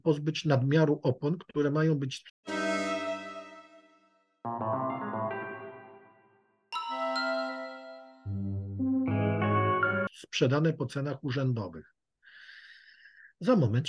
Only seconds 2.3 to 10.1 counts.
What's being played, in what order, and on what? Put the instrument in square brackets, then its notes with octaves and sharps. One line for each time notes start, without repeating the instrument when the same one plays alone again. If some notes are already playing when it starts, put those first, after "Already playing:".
[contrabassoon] G2 [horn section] D#4 [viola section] E5
[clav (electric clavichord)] A#2
A2
C3
F5
G#3
A2
G4
[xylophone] A#5 B5 E6
[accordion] C4 E5
[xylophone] F6
[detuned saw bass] G2
C4
[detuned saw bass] G#2 [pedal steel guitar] E3 G#3
[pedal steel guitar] F#4 C#5 C#6
G3 C#5 F6